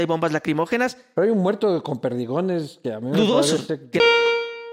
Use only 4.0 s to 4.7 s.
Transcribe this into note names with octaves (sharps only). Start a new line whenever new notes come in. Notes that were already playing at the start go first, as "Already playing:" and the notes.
Already playing: A#4